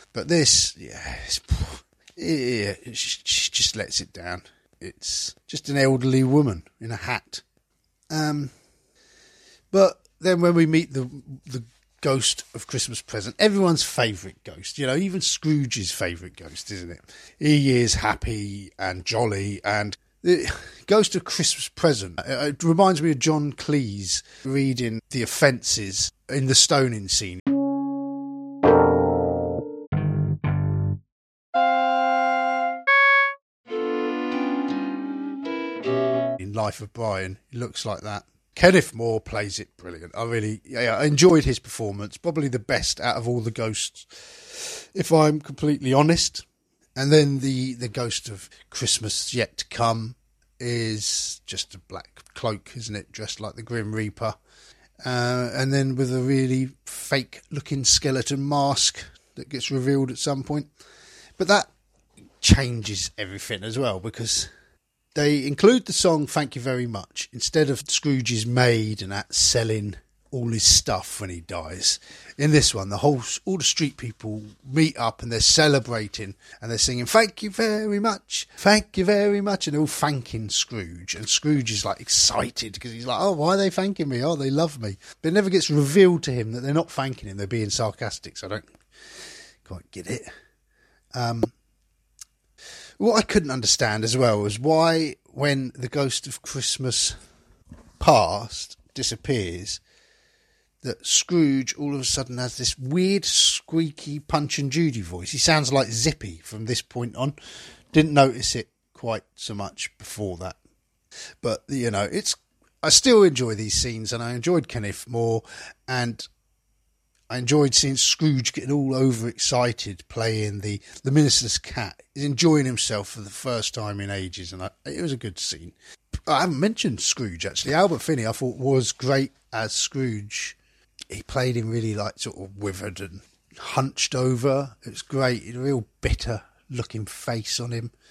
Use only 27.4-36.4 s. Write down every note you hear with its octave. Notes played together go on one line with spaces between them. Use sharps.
C#4
F2 B2 D4 G4 A4 A#4
G1 D#3
G1 G2 D3
C4 F5
C#5
B3 D4 F4 A4
C#4 G5
G3 D#4
B3 E4 A#4
B2 C#4 G4 D#5 E5